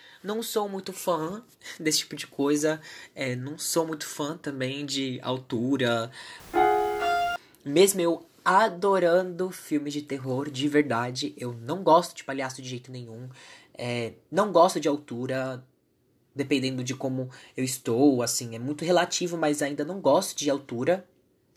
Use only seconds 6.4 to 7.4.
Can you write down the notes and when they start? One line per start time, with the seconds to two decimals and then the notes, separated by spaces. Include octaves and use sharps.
6.54 F4 G#4 F#5
7.00 F5